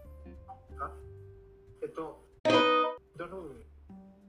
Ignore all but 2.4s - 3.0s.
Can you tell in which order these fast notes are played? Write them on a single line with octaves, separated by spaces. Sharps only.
D#4 D#5 B4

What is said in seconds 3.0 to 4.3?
どの部分？